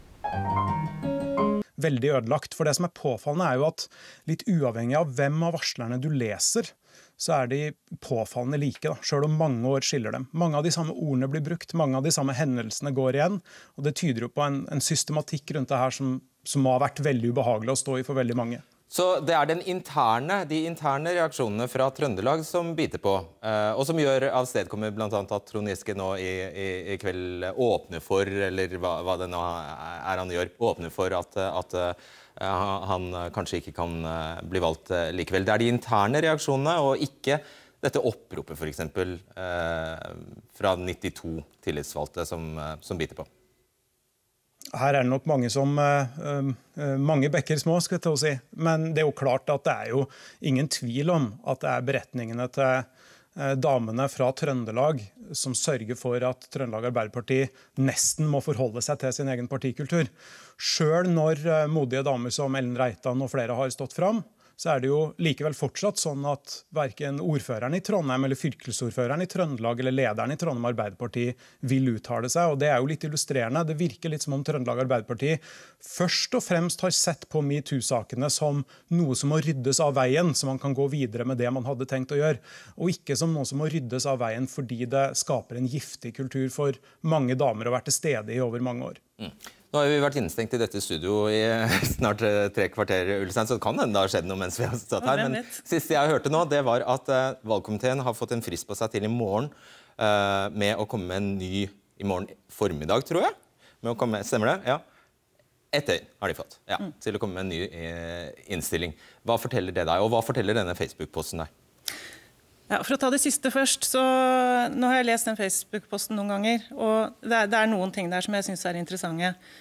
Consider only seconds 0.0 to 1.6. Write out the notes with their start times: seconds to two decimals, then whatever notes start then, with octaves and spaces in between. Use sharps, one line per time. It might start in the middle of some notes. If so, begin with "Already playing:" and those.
0.24 G#5
0.32 G2 G5
0.45 A#5
0.50 G2
0.56 C6
0.67 D#3 A#5
0.86 D#3
1.03 C#4
1.20 C#4
1.37 G#3 C6